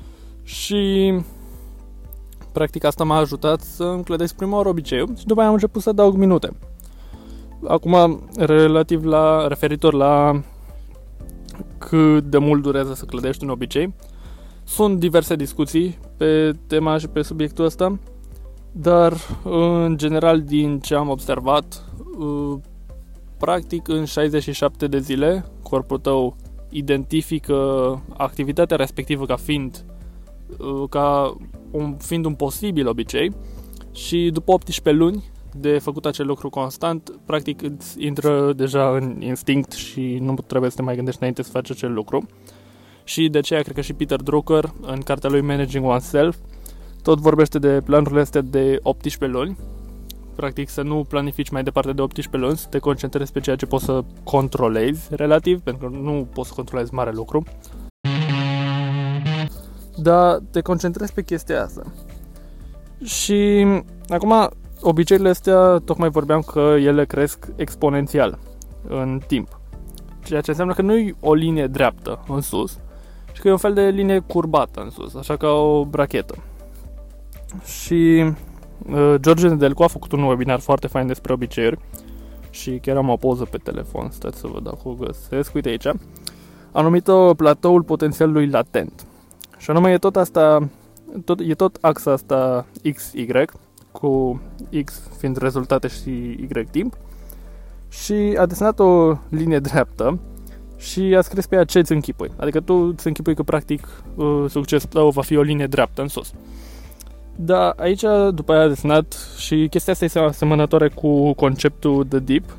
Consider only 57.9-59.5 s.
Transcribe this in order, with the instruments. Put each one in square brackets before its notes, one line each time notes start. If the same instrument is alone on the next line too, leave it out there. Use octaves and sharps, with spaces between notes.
[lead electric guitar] C#3
D#3
C#3
D#3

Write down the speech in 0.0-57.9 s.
Și practic asta m-a ajutat să îmi clădesc prima oară obiceiul și după aia am început să adaug minute. Acum, relativ la, referitor la cât de mult durează să clădești un obicei, sunt diverse discuții pe tema și pe subiectul ăsta. Dar, în general, din ce am observat, uh, practic în 67 de zile, corpul tău identifică activitatea respectivă ca fiind uh, ca un, fiind un posibil obicei și după 18 luni de făcut acel lucru constant, practic îți intră deja în instinct și nu trebuie să te mai gândești înainte să faci acel lucru. Și de aceea cred că și Peter Drucker, în cartea lui Managing Oneself, tot vorbește de planurile astea de 18 luni, practic să nu planifici mai departe de 18 luni, să te concentrezi pe ceea ce poți să controlezi relativ, pentru că nu poți să controlezi mare lucru,